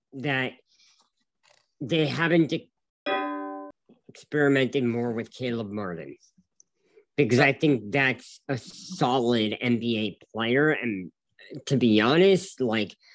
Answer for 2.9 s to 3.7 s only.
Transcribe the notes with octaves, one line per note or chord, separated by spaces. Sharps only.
D4 G4 D5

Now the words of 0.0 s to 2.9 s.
that they haven't